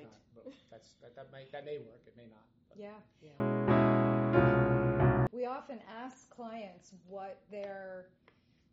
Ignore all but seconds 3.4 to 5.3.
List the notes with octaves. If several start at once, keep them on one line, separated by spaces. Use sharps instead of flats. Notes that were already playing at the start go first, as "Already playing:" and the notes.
Already playing: B2 G#3 C#4 E4
B2 G#3 C#4 E4
C2 B2 G#3 C#4 F4
C2 B2 G#3 C#4 F4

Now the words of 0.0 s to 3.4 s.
Not, but that's that, that may that may work. It may not. But. Yeah. Yeah.